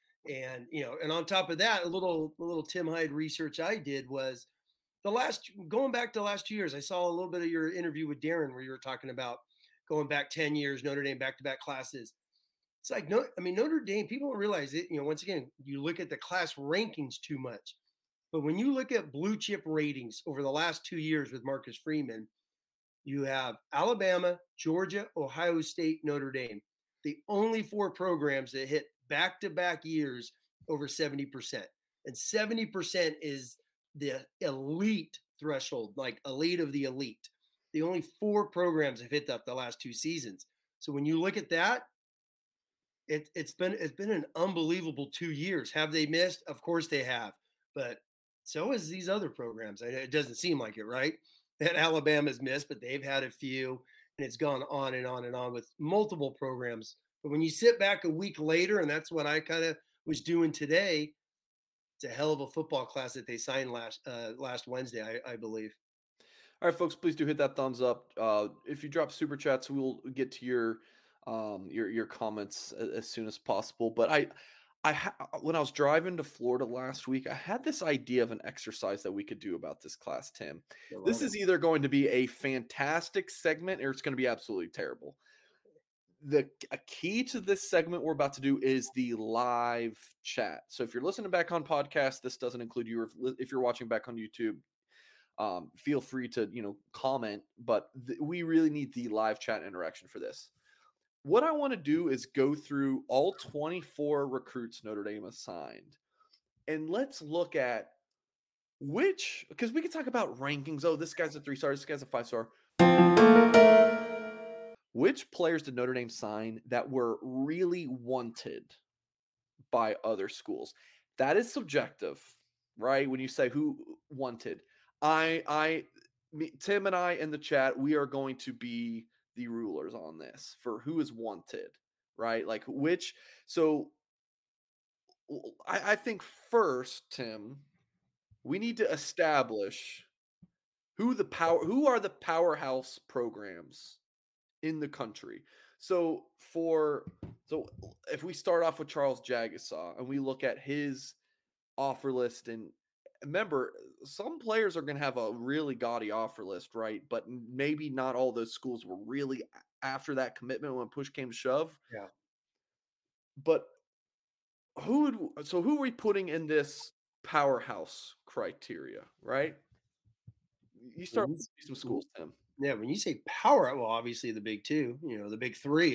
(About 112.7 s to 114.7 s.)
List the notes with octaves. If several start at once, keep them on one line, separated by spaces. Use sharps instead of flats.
F3 C4
F3
A3 A#3
A#4
A3 A#4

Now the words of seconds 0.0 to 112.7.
And you know, and on top of that, a little a little Tim Hyde research I did was the last going back to the last two years. I saw a little bit of your interview with Darren where you were talking about going back 10 years, Notre Dame back to back classes. It's like no, I mean Notre Dame. People don't realize it. You know, once again, you look at the class rankings too much, but when you look at blue chip ratings over the last two years with Marcus Freeman, you have Alabama, Georgia, Ohio State, Notre Dame, the only four programs that hit back to back years over 70%. And 70% is the elite threshold, like elite of the elite. The only four programs have hit that the last two seasons. So when you look at that, it, it's been it's been an unbelievable two years. Have they missed? Of course they have, but so is these other programs. It doesn't seem like it, right? That Alabama's missed, but they've had a few, and it's gone on and on and on with multiple programs. But when you sit back a week later, and that's what I kind of was doing today, it's a hell of a football class that they signed last uh, last Wednesday, I, I believe. All right, folks, please do hit that thumbs up. Uh, if you drop super chats, we'll get to your um, your your comments as, as soon as possible. But I, I ha- when I was driving to Florida last week, I had this idea of an exercise that we could do about this class, Tim. This is either going to be a fantastic segment or it's going to be absolutely terrible. The a key to this segment we're about to do is the live chat. So if you're listening back on podcast, this doesn't include you. If, if you're watching back on YouTube, um, feel free to you know comment. But th- we really need the live chat interaction for this what I want to do is go through all 24 recruits Notre Dame assigned and let's look at which, because we can talk about rankings. Oh, this guy's a three star, this guy's a five star.